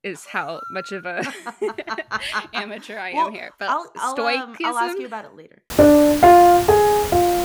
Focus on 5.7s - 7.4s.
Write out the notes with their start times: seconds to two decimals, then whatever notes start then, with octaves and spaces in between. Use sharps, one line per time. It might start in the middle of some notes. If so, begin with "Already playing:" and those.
5.79 D4 D5
6.23 F4 F5
6.68 G#4 G#5
7.12 F4 F5